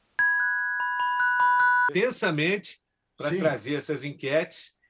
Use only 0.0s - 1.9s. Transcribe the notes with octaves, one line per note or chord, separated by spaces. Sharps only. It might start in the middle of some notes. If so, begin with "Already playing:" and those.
B5 G#6
F#6
F#6
B5
B5
F#6
B5
F#6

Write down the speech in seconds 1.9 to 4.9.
intensamente para trazer essas enquetes.